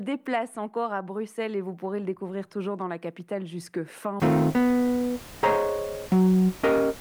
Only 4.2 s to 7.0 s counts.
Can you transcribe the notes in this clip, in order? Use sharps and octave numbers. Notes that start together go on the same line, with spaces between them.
D#3 A3 C4 F4
B3
G#4 C5 C#5 D#5 A#5
F#3
C#4 G4 A#4 D#5